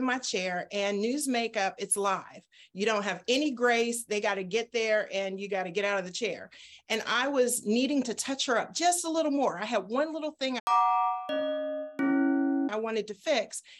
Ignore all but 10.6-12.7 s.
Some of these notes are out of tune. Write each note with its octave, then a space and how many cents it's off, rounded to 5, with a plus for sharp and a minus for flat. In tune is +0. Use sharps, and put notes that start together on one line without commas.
F#5 +0 A#5 +20 D6 +0
C#4 +0 D#5 -25
C#4 -10 E4 +0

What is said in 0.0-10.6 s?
my chair and news makeup, it's live. You don't have any grace. They got to get there and you got to get out of the chair. And I was needing to touch her up just a little more. I had one little thing